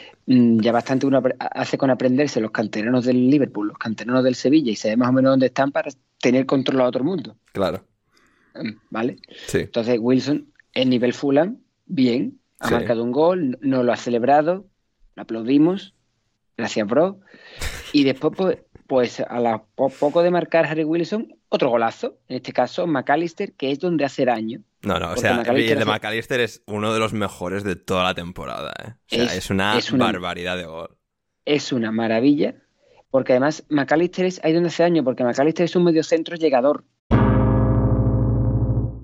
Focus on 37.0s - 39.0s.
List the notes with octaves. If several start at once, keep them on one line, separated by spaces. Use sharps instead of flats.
A#1 G#2 C3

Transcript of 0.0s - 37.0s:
mm, ya bastante uno hace con aprenderse los canteranos del Liverpool, los canteranos del Sevilla y sabe más o menos dónde están para tener controlado a el mundo. Claro, Mm, ¿Vale? sí. Entonces Wilson, en nivel Fulham, bien, ha Sí. marcado un gol, no lo ha celebrado, lo aplaudimos, gracias bro. Y después, pues, pues a la po- poco de marcar Harry Wilson, otro golazo, en este caso McAllister, que es donde hace daño. No, no, o sea, McAllister el de hace- McAllister es uno de los mejores de toda la temporada, ¿eh? O sea, es, Es- una, es una- barbaridad de gol. Es una maravilla, porque además McAllister es ahí donde hace daño, porque McAllister es un mediocentro llegador,